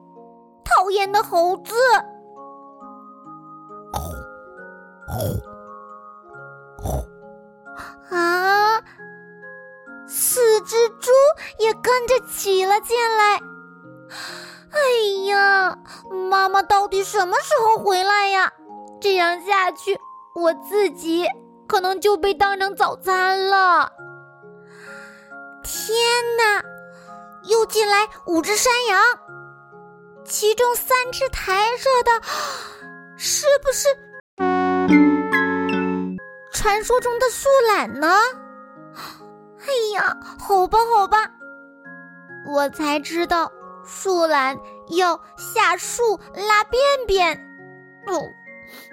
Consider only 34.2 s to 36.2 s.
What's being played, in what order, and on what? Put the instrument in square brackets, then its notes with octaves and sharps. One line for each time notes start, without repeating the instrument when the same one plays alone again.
[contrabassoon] F#2 [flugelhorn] F#4
[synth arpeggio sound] F#3 D4 C7 [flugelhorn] A4
[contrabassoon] F#2 [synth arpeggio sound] C6 G#6 B6
[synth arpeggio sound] F#3 E7